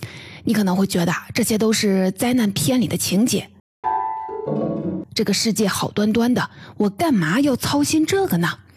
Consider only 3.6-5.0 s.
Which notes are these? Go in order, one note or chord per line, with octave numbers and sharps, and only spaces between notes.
F#5 G5 A5 B5
G#4 A4
D3 D#3 G#3 A3 C#5
F1 E4 C#5
F#2 D#4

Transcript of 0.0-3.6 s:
你可能会觉得这些都是灾难片里的情节。